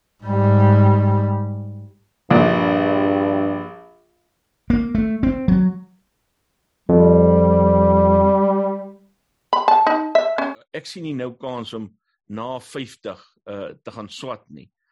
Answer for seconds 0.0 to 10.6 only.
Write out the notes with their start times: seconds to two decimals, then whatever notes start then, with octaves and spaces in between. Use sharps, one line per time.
0.24 G#2 G3
2.30 A#1 G2 A#2
4.70 A#3
4.95 A3
5.23 C4
5.48 F#3
6.89 F2 G3
9.53 B5
9.68 A5
9.87 D#4
10.15 E5
10.38 C#4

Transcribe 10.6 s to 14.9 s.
ek sien nie nou kans om na 50 uh te gaan swat nie.